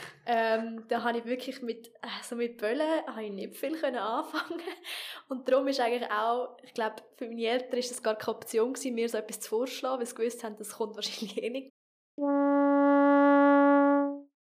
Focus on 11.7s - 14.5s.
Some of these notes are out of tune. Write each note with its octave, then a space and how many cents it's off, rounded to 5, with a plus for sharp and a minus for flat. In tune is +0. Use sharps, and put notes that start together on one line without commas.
C#4 +35